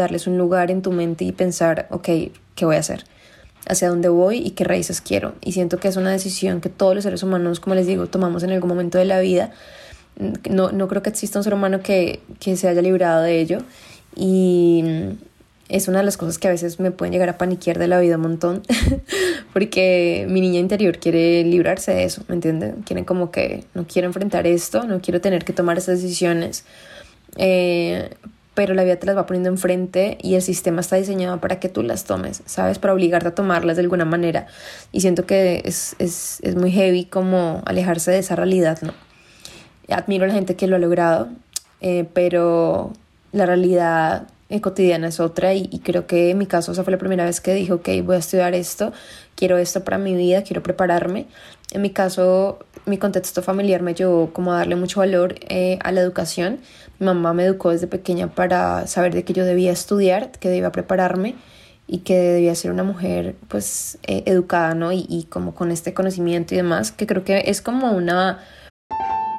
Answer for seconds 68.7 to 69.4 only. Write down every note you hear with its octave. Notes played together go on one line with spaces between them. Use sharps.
A5
G5
A5